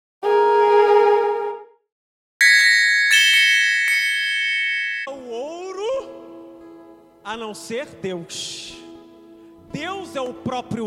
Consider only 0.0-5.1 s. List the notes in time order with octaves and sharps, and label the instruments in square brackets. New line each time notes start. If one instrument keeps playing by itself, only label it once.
[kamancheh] G#4 A#4
[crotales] G#6 A#6 B6 C#7
A#6 B6
A6 C#7 E7 G7
C#7
C#7